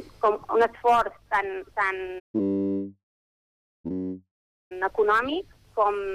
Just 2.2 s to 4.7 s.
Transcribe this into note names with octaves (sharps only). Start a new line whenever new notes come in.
A2
G2
E2
F#2